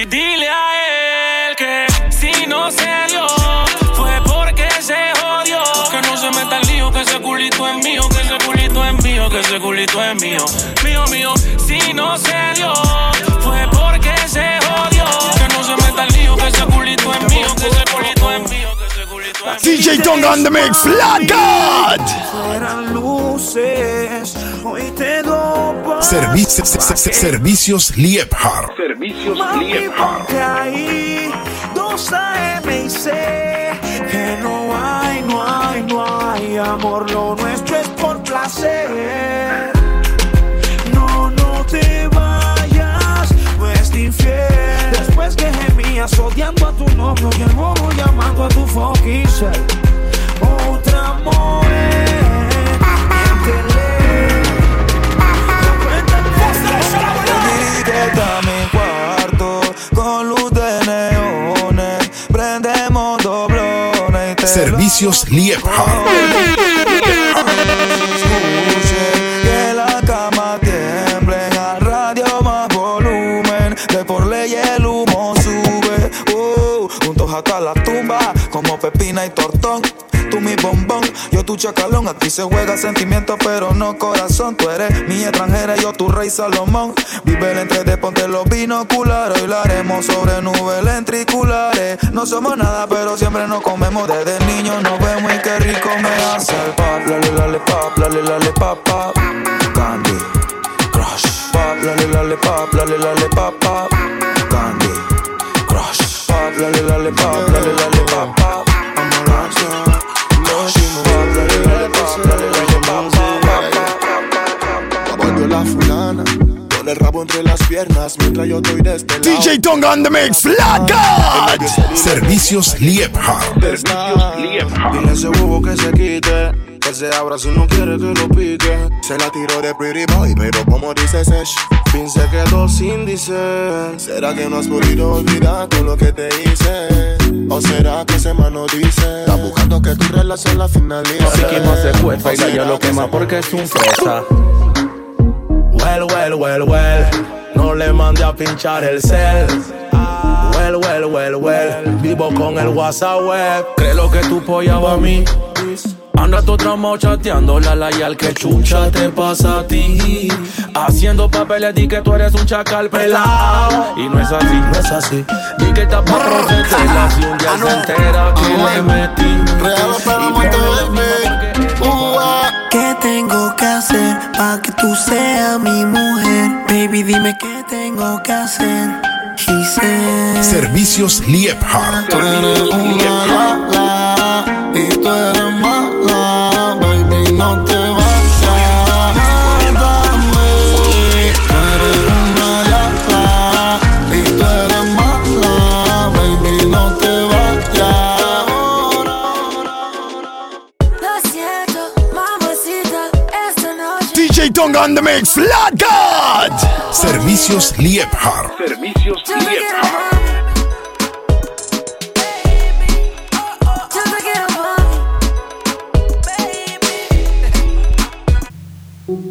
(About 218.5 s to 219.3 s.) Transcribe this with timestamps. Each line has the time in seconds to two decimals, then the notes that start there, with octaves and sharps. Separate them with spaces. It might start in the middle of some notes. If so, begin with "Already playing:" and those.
Already playing: F#2 C#3 E3
219.08 E3 F#3 F#4